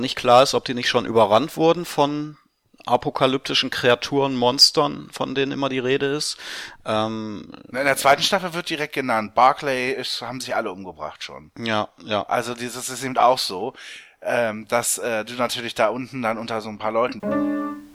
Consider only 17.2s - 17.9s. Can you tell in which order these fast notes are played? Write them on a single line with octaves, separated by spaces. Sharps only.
G#3 C#4 D4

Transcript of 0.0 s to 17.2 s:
nicht klar ist, ob die nicht schon überrannt wurden von apokalyptischen Kreaturen, Monstern, von denen immer die Rede ist. Ähm, In der zweiten Staffel wird direkt genannt. Barclay ist, haben sich alle umgebracht schon. ja, ja. Also dieses ist eben auch so, ähm, dass äh, du natürlich da unten dann unter so ein paar Leuten